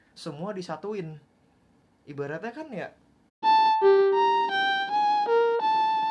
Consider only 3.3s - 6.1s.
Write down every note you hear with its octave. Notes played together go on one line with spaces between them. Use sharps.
A5
G4
A#5
G5
G#5
A#4
A5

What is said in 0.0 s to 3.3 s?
semua disatuin. Ibaratnya kan ya